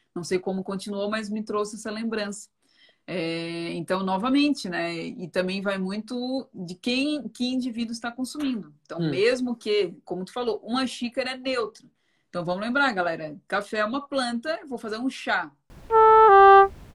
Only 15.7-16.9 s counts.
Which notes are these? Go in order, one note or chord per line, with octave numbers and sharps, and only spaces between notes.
A4
G4